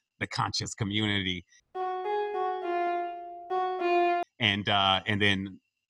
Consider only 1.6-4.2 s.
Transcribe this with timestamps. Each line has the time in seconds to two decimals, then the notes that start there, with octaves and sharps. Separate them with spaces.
1.75 F#4
2.05 G#4
2.34 F#4
2.63 F4
3.50 F#4
3.80 F4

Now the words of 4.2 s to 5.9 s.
And uh, and then